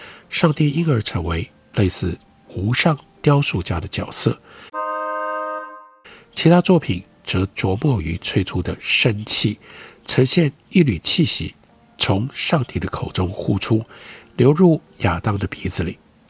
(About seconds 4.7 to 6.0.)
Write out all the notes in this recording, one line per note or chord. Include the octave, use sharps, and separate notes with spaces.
D#4 C5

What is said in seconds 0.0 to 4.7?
上帝因而成为类似无上雕塑家的角色。